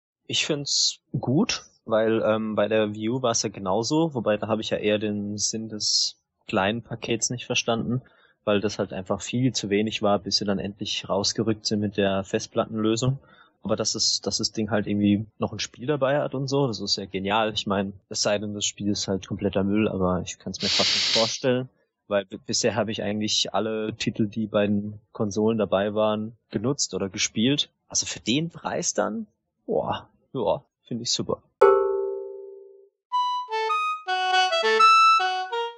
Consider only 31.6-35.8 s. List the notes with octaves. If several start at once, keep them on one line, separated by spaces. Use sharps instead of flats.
G4 G#4 A#4 C5 A5
B5
A4
D#6
F#4
F#4
E5
A3
E6
F#4
A#4